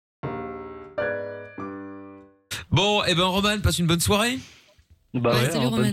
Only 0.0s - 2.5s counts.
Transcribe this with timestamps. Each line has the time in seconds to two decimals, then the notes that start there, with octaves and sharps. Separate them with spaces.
0.23 A#1 D#2
0.98 G#2 B3 D5 F6 F#6 G#6
1.58 G2 D6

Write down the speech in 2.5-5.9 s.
Bon, et ben Roman, passe une bonne soirée. Bah Ouais, ouais, salut, bonne Roman.